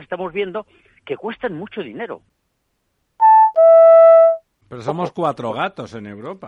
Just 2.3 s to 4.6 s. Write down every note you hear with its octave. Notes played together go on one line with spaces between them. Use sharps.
A5
E5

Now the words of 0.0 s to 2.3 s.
que estamos viendo que cuestan mucho dinero.